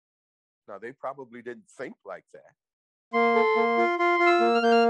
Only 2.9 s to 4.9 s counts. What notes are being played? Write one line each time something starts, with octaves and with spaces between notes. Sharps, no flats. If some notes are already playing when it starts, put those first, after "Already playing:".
A#3 C6
A4
A#3
F4
F4 C6
F4
E6
A#3
F6
A#3 G6
F6